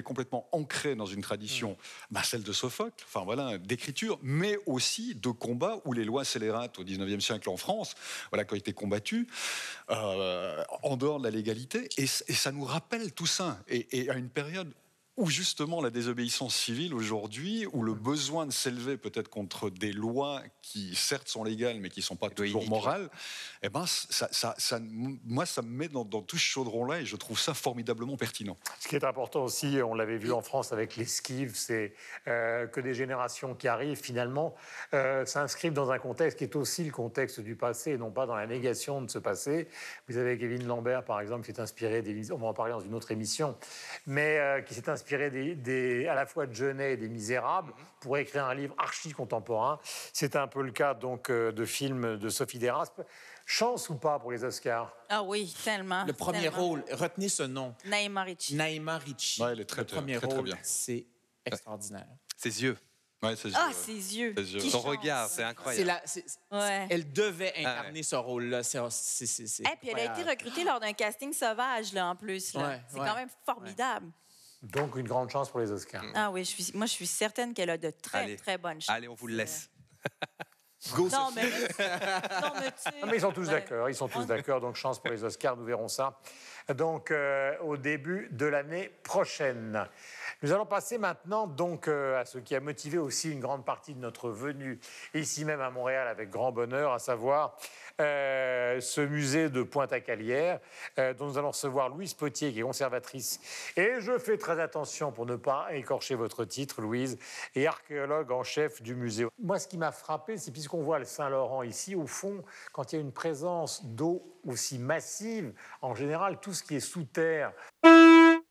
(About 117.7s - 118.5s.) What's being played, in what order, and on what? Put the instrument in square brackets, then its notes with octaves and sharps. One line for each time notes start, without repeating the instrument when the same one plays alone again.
[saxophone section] E4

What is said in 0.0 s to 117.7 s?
est complètement ancré dans une tradition, bah, celle de Sophocle, enfin voilà, d'écriture, mais aussi de combat où les lois scélérates au 19e siècle en France, voilà, qui ont été combattues euh, en dehors de la légalité. Et ça nous rappelle tout ça. Et, et à une période où justement la désobéissance civile aujourd'hui, où le besoin de s'élever peut-être contre des lois qui certes sont légales mais qui ne sont pas toujours morales, eh ben, ça, ça- ça- moi ça me met dans, dans tout ce chaudron-là et je trouve ça formidablement pertinent. Ce qui est important aussi, on l'avait vu en France avec l'esquive, c'est euh, que des générations qui arrivent finalement euh, s'inscrivent dans un contexte qui est aussi le contexte du passé et non pas dans la négation de ce passé. Vous avez Kevin Lambert, par exemple, qui est inspiré des... On va en parler dans une autre émission, mais euh, qui s'est inspiré des, des- à la fois de Genet et des Misérables pour écrire un livre archi contemporain. C'est un peu le cas donc euh, de films de Sophie Desraspes. Chance ou pas pour les Oscars? Ah oui, tellement. Le premier tellement. rôle, retenez ce nom. Naïma Ricci. Naïma Ricci. Ouais, elle est très, le très- premier très, très rôle, bien. c'est extraordinaire. Ses yeux, Ouais, c'est- Ah, ses yeux. Ses yeux. Son chance. regard, c'est incroyable. la, c'est- Ouais. Elle devait incarner Ah ouais. ce rôle-là. C'est, c'est, c'est, c'est Et puis elle a été recrutée lors d'un casting sauvage, là, en plus. c'est ouais. quand même formidable. Donc une grande chance pour les Oscars. Ah oui, je suis, moi, je suis certaine qu'elle a de très, Allez. très bonnes chances. Allez, on vous le laisse. Go, Non, mais, non, mais tu sais, Ah, mais ils sont tous ouais. d'accord, ils sont tous d'accord, donc chance pour les Oscars, nous verrons ça. Donc euh, au début de l'année prochaine. Nous allons passer maintenant donc euh, à ce qui a motivé aussi une grande partie de notre venue ici même à Montréal avec grand bonheur, à savoir euh, ce musée de Pointe-à-Calière euh, dont nous allons recevoir Louise Potier qui est conservatrice. Et je fais très attention pour ne pas écorcher votre titre, Louise, et archéologue en chef du musée. Moi, ce qui m'a frappé, c'est puisqu'on voit le Saint-Laurent ici, au fond, quand il y a une présence d'eau aussi massive, en général, tout ce qui est sous terre,